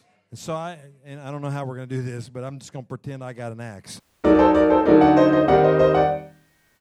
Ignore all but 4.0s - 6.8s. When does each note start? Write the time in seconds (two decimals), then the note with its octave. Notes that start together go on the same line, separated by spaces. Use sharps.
4.24 F#3 A3 D#4 A#4 D5
4.35 D5
4.39 A4 C5
4.55 A#4 D5
4.70 A4 C5
4.86 D3 F#3 A3 D#4 A#4 D5
5.01 D5 F#5
5.17 C5 D#5
5.32 C5 D#5
5.48 D#3 G3 C4 D#4 D5 F#5
5.64 C5 D#5
5.79 C5 D#5
5.94 D5 F#5